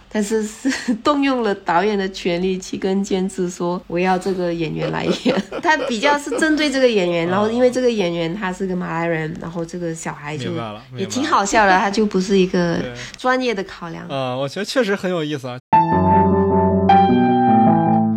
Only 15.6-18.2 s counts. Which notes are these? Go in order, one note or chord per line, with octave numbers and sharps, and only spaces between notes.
E3 A5
F#2
G3
G3
F#2
G3
F#3 G5
B2
B2
A2
E3
A2